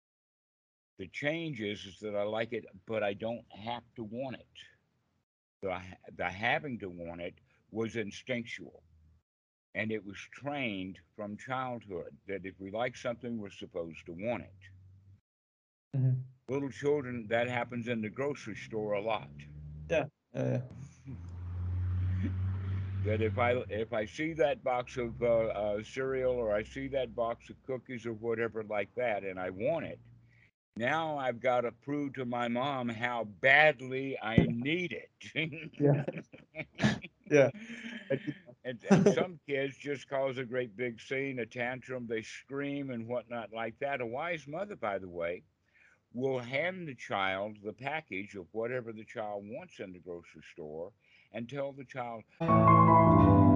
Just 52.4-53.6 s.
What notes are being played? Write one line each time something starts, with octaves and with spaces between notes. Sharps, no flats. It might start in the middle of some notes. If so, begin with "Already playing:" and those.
Already playing: E3 G#5
A2 C#6
E3 C6
E3 B5
G2
B3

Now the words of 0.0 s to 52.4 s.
The change is, is that I like it, but I don't have to want it. The, the having to want it was instinctual. And it was trained from childhood that if we like something, we're supposed to want it. Mhm. Little children, that happens in the grocery store a lot. Yeah. uh, that if I if I see that box of uh, uh, cereal or I see that box of cookies or whatever like that, and I want it, now I've got to prove to my mom how badly I need it. yeah, yeah, and, and some kids just cause a great big scene, a tantrum, they scream and whatnot like that. A wise mother, by the way, will hand the child the package of whatever the child wants in the grocery store and tell the child,